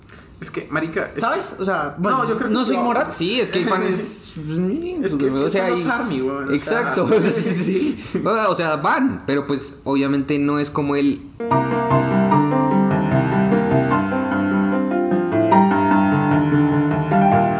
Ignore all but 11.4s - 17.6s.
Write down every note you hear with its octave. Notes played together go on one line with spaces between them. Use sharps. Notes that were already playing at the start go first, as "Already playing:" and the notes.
Already playing: A#3
C2 A#5 D6
A#3
C2 A5 C6
G3
D3 A#5 D6
C4
G3
D#2
C2
G3
A#3
C2
G2 A5 C6
C4
G2
G3
C4
F4
F3
A2
G3 G5 A#5
G2
G2
D3
D#2
D3
D3
D#2
G3 F5 A5
G5
A#2 F5 A5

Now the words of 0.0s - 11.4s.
es que marica es- ¿Sabes? O sea, bueno, No, yo creo que no soy va- Morat. Sí, es que el fan es. Es que- es que son los y- Army, weón, o sea. Exacto. sí, sí, sí. O sea, van, pero pues obviamente no es como el